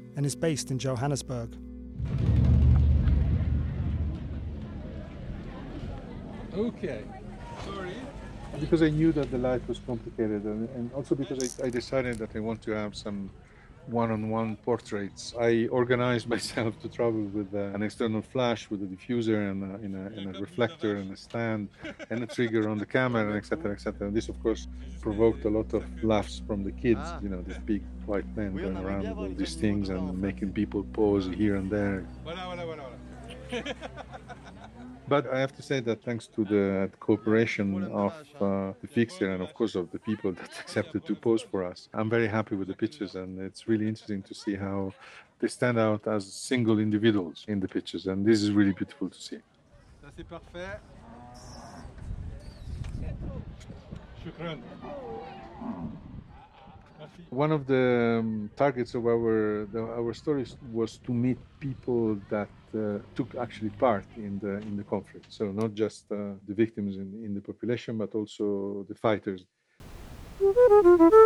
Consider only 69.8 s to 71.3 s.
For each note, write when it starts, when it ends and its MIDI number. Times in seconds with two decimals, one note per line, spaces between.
70.41 70.50 67
70.55 70.67 71
70.69 70.82 68
70.83 70.97 65
70.98 71.08 64
71.11 71.23 69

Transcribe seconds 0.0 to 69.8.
and is based in Johannesburg. Okay. Sorry. Because I knew that the life was complicated, and, and also because I, I decided that I want to have some one-on-one portraits. I organized myself to travel with uh, an external flash, with a diffuser and a, and, a, and a, reflector and a stand and a trigger on the camera, and etc., etc. And this, of course, provoked a lot of laughs from the kids. Ah. You know, these big white men going around with all these things and making people pose here and there. But I have to say that thanks to the cooperation of uh, the fixer and of course of the people that accepted to pose for us, I'm very happy with the pictures. And it's really interesting to see how they stand out as single individuals in the pictures. And this is really beautiful to see. One of the um, targets of our the, our stories was to meet people that took actually part in the in the conflict. So not just uh, the victims in, in the population, but also the fighters.